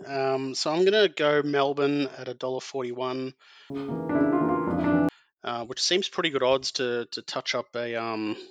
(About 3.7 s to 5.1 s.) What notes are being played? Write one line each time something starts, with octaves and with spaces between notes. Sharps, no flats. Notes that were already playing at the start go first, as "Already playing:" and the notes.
Already playing: C#3
E3 A#3
D4
C#3 E4
F4
E3 A#3
F4
F2 D4
E4
D4
E3